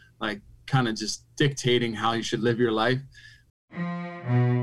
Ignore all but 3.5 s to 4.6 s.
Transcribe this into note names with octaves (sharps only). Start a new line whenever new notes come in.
F3
B2